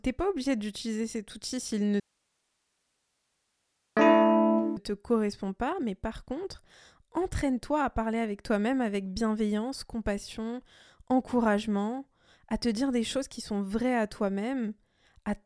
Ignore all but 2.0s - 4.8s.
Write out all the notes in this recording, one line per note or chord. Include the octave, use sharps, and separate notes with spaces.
A3 D4 E4